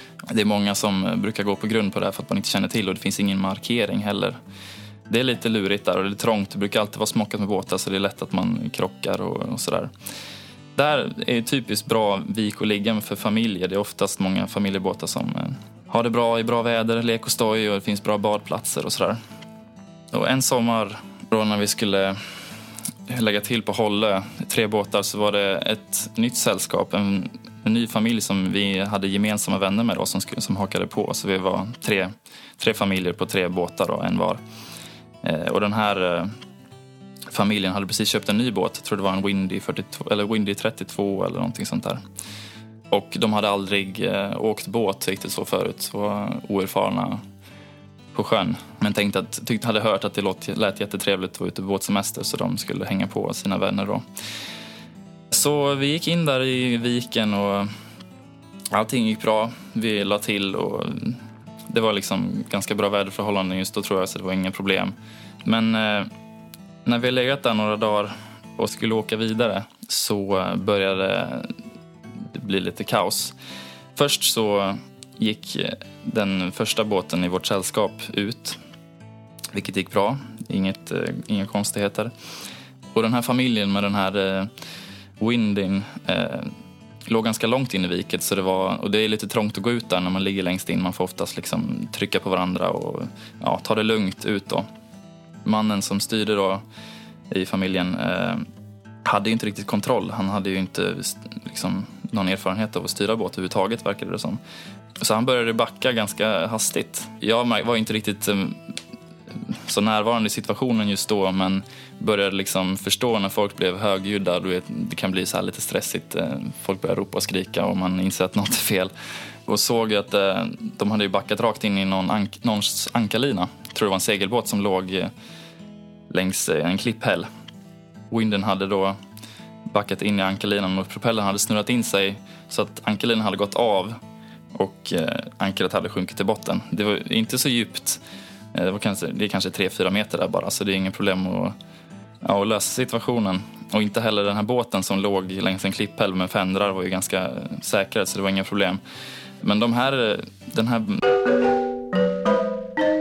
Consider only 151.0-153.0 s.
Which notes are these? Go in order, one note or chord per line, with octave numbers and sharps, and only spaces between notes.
G4 B4 F#5
B3 G#4 B4 C#5
G4 A#4 B4 G5
F#3 B4
G#3 B4 C5 E5 B5
D#4 C5 D#5